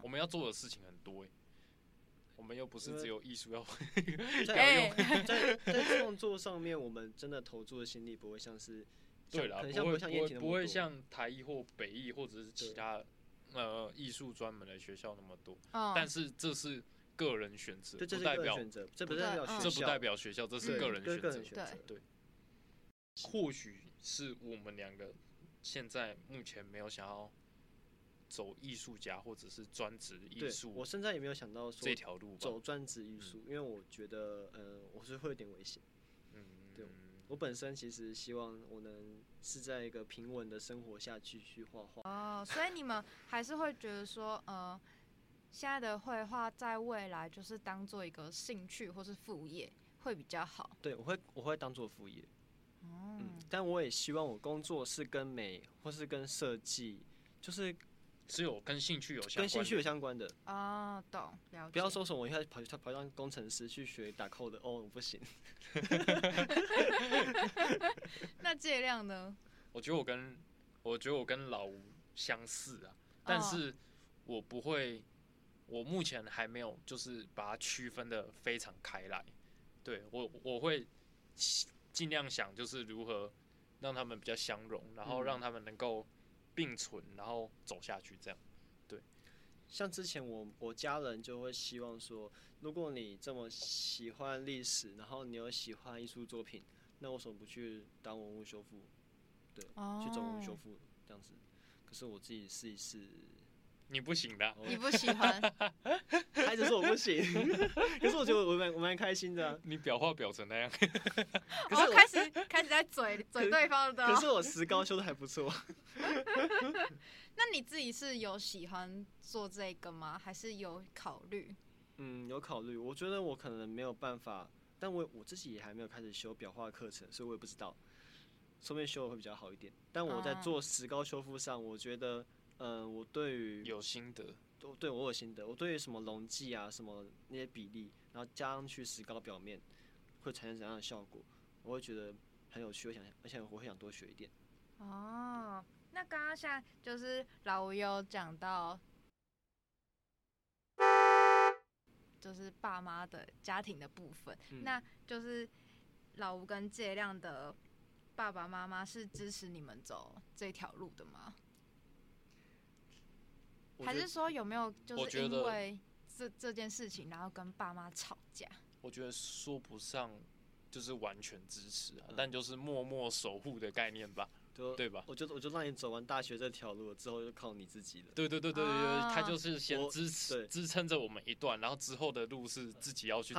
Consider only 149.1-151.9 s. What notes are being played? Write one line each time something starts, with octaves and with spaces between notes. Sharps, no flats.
G4 A4 B4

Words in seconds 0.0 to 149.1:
我们要做的事情很多哎，我们又不是只有艺术要在在在创作上面，我们真的投注的心力不会像是。对了，不会不会不会像台艺或北艺或者是其他呃艺术专门的学校那么多，但是这是个人选择，不代表这不代表这不代表学校，这是个人选择。对，或许是我们两个现在目前没有想要走艺术家或者是专职艺术，我现在也没有想到说这条路走专职艺术，因为我觉得呃我是会有点危险。嗯，对。我本身其实希望我能是在一个平稳的生活下继续画画。哦，所以你们还是会觉得说，呃，现在的绘画在未来就是当做一个兴趣或是副业会比较好。对，我会我会当做副业。哦。嗯，但我也希望我工作是跟美或是跟设计，就是。只有跟兴趣有相跟兴趣有相关的啊，懂了解。不要说什么我一开始跑去跑上工程师去学打 code 哦，不行。那借亮呢？我觉得我跟我觉得我跟老吴相似啊，但是我不会，我目前还没有就是把它区分的非常开来。对我我会尽量想就是如何让他们比较相融，然后让他们能够。并存，然后走下去，这样，对。像之前我我家人就会希望说，如果你这么喜欢历史，然后你又喜欢艺术作品，那为什么不去当文物修复？对，去做文物修复这样子。可是我自己试一试。你不行的，你不喜欢，孩子说我不行，可是我觉得我蛮我蛮开心的。你表话表成那样，可是开始开始在嘴嘴对方的。可是我石膏修的还不错。那你自己是有喜欢做这个吗？还是有考虑？嗯，有考虑。我觉得我可能没有办法，但我我自己也还没有开始修表画课程，所以我也不知道，说不定修的会比较好一点。但我在做石膏修复上，我觉得。嗯，我对于有心得，我对我有心得。我对于什么溶剂啊，什么那些比例，然后加上去石膏表面，会产生怎样的效果，我会觉得很有趣。我想，而且我会想多学一点。哦，那刚刚像就是老吴有讲到，